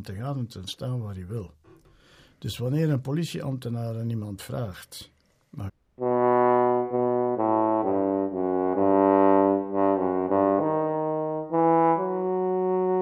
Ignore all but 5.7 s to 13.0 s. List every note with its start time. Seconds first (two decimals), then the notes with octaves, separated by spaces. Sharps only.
6.00 B2
6.91 B2
7.37 A2
7.84 G2
8.30 F#2
8.76 G2
9.68 G2
9.98 F#2
10.30 G2
10.60 D#3
11.52 E3
11.98 F#3